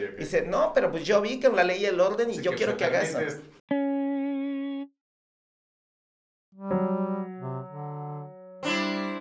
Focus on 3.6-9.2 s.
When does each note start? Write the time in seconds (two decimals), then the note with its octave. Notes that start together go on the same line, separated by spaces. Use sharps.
3.71 C#4
6.55 G3
6.71 F#3
7.38 C3
7.68 D3
8.63 G3 C4 D4 E4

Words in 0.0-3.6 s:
Y dice, no, pero pues yo vi que la ley y el orden y yo quiero que haga eso.